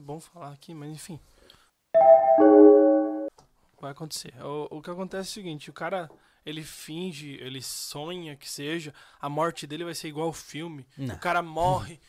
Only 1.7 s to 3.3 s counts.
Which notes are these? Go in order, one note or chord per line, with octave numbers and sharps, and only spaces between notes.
E5
G5
D#4 G#4 C#5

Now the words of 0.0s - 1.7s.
bom falar aqui, mas enfim.